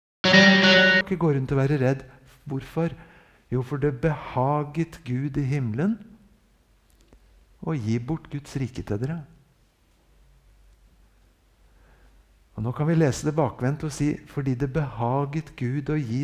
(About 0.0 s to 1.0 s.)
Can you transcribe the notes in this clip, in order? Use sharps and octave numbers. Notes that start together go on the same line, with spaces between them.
F#3
G3 A#6
F#3 F#6